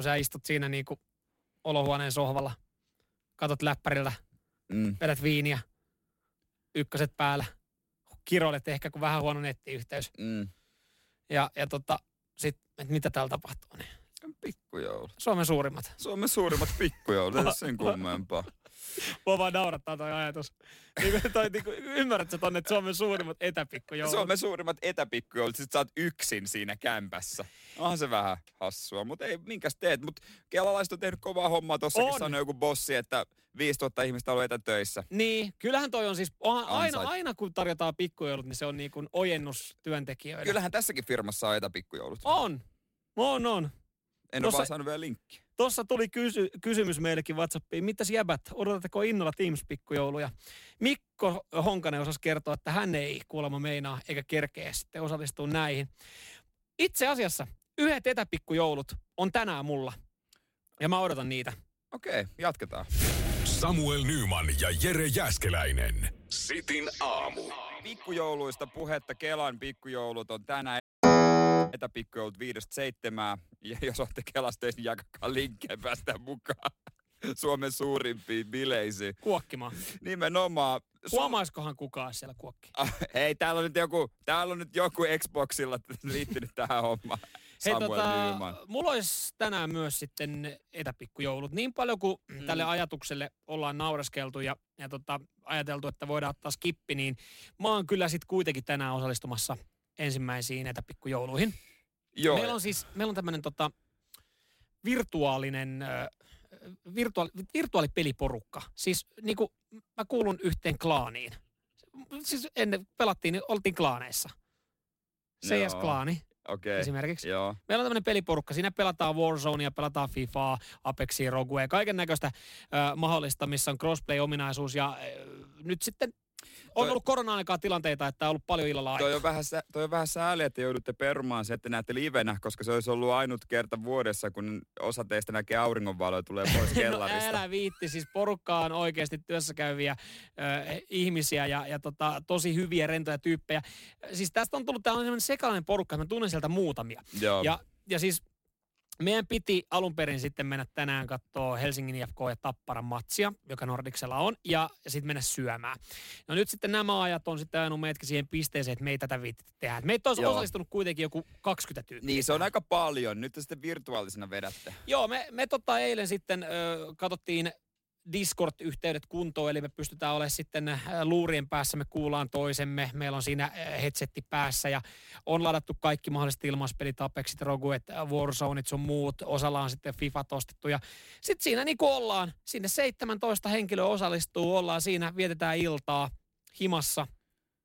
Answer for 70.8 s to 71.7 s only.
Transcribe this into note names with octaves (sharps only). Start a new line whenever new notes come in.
E2